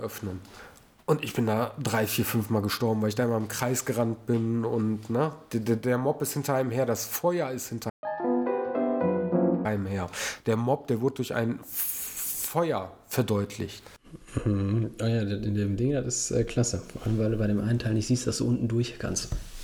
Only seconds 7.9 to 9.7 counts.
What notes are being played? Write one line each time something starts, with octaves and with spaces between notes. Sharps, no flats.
D#5 G#5 A5
B3 F4
F#4 G4 B4 C5 F#5
B3 D4 G4 C5 E5
F2 F3 F#3 B4
F3 F#3 A#3 C4 C#4 E4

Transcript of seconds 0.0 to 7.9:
öffnen. Und ich bin da drei, vier, fünf Mal gestorben, weil ich da immer im Kreis gerannt bin und ne, der, der Mob ist hinter einem her, das Feuer ist hinter